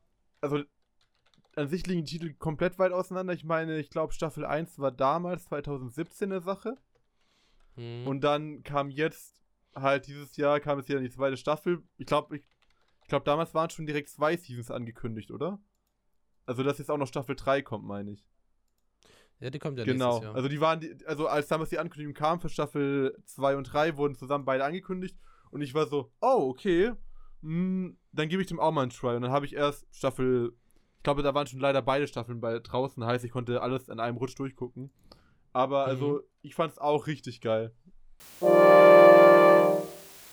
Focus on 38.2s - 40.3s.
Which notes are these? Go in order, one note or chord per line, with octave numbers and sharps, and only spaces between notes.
D#3 F3 G3 F4 D5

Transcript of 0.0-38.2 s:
Also, an sich liegen die Titel komplett weit auseinander. Ich meine, ich glaube, Staffel 1 war damals 2017 eine Sache. Mhm. Und dann kam jetzt halt dieses Jahr kam es wieder in die zweite Staffel. Ich glaube, ich, ich glaube, damals waren schon direkt zwei Seasons angekündigt, oder? Also, dass jetzt auch noch Staffel 3 kommt, meine ich. Ja, die kommt ja genau. Jahr. Also die waren, die, also als damals die Ankündigung kam für Staffel 2 und 3, wurden zusammen beide angekündigt. Und ich war so, oh, okay. Mh, hm, dann gebe ich dem auch mal einen Try. Und dann habe ich erst Staffel, ich glaube, da waren schon leider beide Staffeln bei draußen, heißt, ich konnte alles in einem Rutsch durchgucken. Aber also, mhm. ich fand es auch richtig geil.